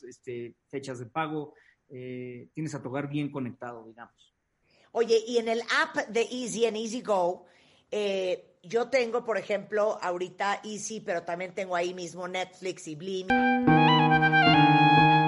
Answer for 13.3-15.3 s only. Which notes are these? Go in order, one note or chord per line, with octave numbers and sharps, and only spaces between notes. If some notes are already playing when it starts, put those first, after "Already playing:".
Already playing: B3 G5
D#3 G5
G#5
B5
G#5
G5
G5
G5
D#3 F5
D3 G#5
D#3